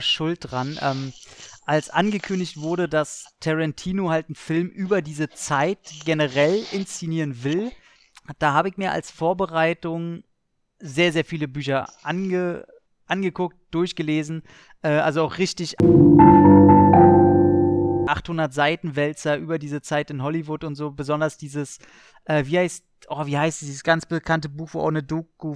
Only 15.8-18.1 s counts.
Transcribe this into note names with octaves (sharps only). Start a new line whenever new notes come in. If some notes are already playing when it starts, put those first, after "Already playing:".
Already playing: A1 G2 F3
D3
G1 A5
G2 A#5
G1 A5
F3 G5